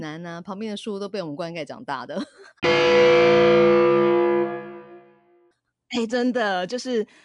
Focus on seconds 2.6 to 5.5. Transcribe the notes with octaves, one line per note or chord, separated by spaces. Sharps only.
F4 B4